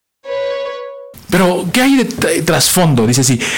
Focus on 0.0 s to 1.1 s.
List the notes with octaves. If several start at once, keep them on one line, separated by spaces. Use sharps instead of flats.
B4 C#5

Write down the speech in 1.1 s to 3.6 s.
Pero, ¿qué hay de trasfondo? Dice así,